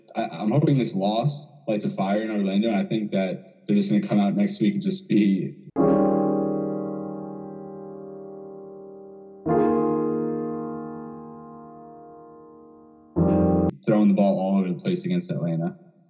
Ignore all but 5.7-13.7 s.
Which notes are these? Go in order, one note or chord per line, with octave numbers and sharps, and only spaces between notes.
D#3 G3 C#4 F4 G#4
D#3 A#3 F4 G#4
F2 D#3 G3